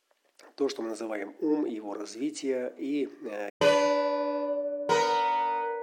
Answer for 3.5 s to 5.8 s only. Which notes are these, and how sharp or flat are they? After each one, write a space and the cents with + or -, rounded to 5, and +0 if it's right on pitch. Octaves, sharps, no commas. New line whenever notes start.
D4 +0 B4 +5 D5 -40
B3 +0 A#4 +0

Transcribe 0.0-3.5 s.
то, что мы называем ум, его развитие и э,